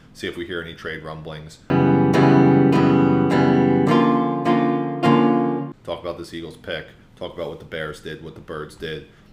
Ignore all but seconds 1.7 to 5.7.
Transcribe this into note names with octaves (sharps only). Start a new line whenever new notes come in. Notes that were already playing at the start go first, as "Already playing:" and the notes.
Already playing: F#2 C#3 E3 G3 B3
F#2 C#3 E3 G3 B3
F#2 C#3 E3 G3 B3
F#2 C#3 E3 G3 B3
D3 F3 A#3 C#4 F4
D3 F3 A#3 C#4 F4
D3 F3 A#3 C#4 F4